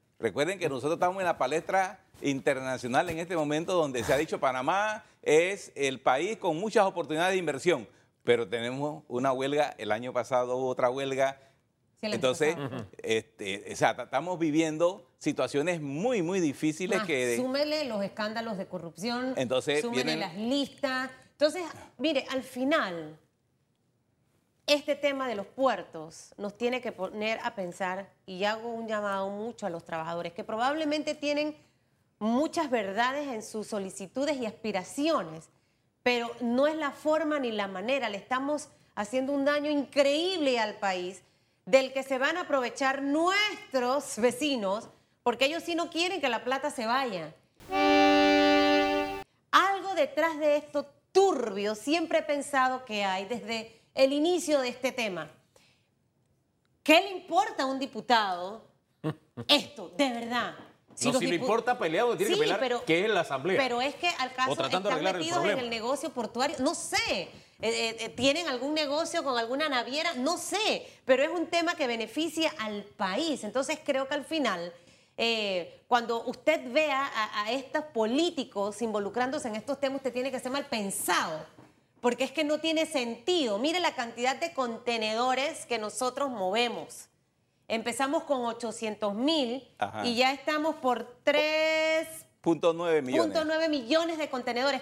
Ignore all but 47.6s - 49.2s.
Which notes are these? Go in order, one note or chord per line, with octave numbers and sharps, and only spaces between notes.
D4 G4